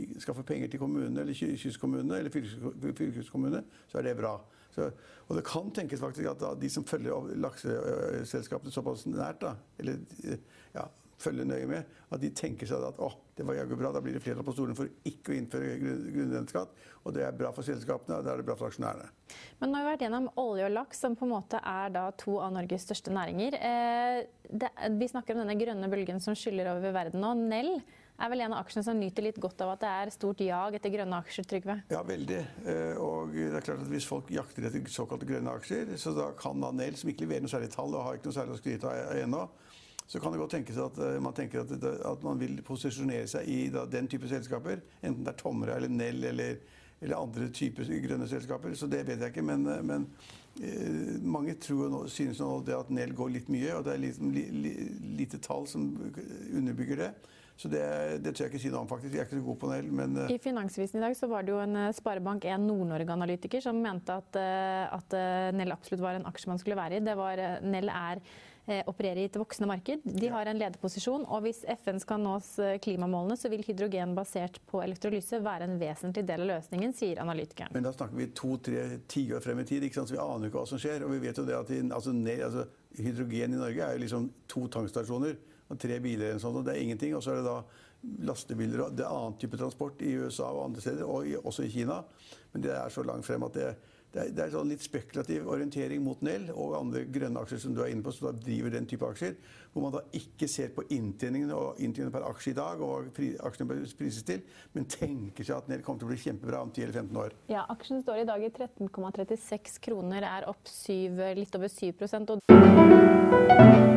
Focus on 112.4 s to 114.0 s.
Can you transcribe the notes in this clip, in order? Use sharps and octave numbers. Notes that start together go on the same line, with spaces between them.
G2 F#3 A3 A4
G4
E4
F#4
B4
F#5
B2 A3 E5
D5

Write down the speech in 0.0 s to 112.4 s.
skaffe penger til kommunene, eller kystkommunene eller fylkeskommunene, så er det bra. Så, og det kan tenkes faktisk at de som følger lakseselskapene såpass nært, da, eller ja, følger nøye med, at de tenker seg at å, det var jaggu bra, da blir det flertall på stolen for ikke å innføre grunnrenteskatt. Og det er bra for selskapene, og det er bra for aksjonærene. Men nå har vi vært gjennom olje og laks, som på en måte er da to av Norges største næringer. Eh, det, vi snakker om denne grønne bølgen som skyller over verden nå. Nell er vel en av aksjene som nyter litt godt av at det er stort jag etter grønne aksjer, Trygve? Ja, veldig. Eh, og det er klart at hvis folk jakter etter såkalte grønne aksjer, så da kan da Nell, som ikke leverer noe særlig tall og har ikke noe særlig å skryte av ennå, så kan det godt tenkes at eh, man tenker at, at man vil posisjonere seg i da, den type selskaper. Enten det er Tomra eller Nell eller, eller, andre typer grønne selskaper. Så det vet jeg ikke. Men, men eh, mange tror og synes nå at Nell går litt mye, og det er lite, li, li, lite tall som underbygger det. Så det, det, tør jeg ikke si noe om, faktisk. Jeg er ikke så god på Nell, men I Finansvisen i dag så var det jo en Sparebank1 Nord-Norge-analytiker som mente at, at Nell absolutt var en aksje man skulle være i. Det var, Nell er Eh, opererer i et voksende marked. De har en lederposisjon. Og hvis FN skal nås eh, klimamålene, så vil hydrogen basert på elektrolyse være en vesentlig del av løsningen, sier analytikeren. Men da snakker vi to-tre tiår frem i tid, ikke sant? så vi aner ikke hva som skjer. Og vi vet jo det at altså, altså, hydrogen i Norge er jo liksom to tankstasjoner tre biler eller sånt, og det er ingenting. Og så er det da lastebiler og det er annen type transport i USA og andre steder, og også i Kina. Men det er så langt frem at det det er, det er sånn litt spekulativ orientering mot Nell og andre grønne aksjer som du er inne på, som da driver den type aksjer, hvor man da ikke ser på inntjeningen og inntjeningen per aksje i dag og aksjene bør prises til, men tenker seg at Nell kommer til å bli kjempebra om 10 eller 15 år. Ja, Aksjen står i dag i 13,36 kroner, er opp 7, litt over 7% og